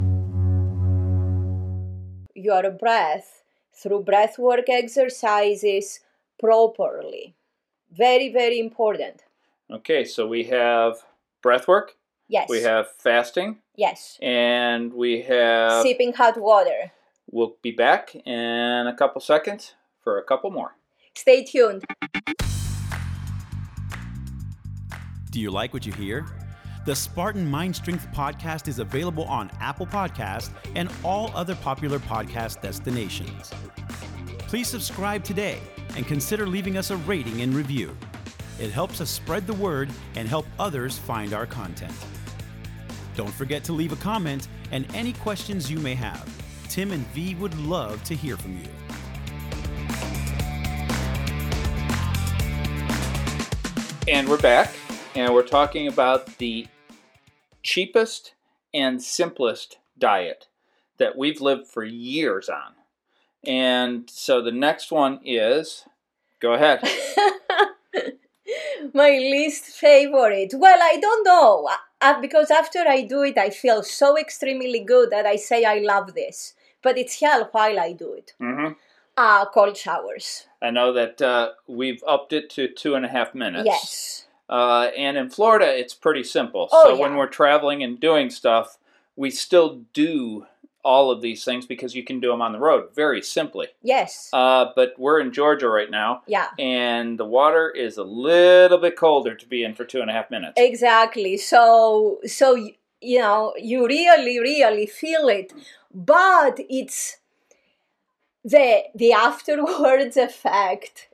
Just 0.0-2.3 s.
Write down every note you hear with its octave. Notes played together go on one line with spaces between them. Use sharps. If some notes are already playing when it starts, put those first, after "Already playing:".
Already playing: F#2
F#2
F#2